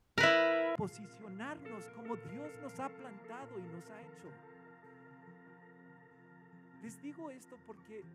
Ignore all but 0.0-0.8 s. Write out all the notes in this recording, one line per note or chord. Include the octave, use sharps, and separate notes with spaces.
E4 A#4 B4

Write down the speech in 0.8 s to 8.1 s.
posicionarnos como Dios nos ha plantado y nos ha hecho. Les digo esto porque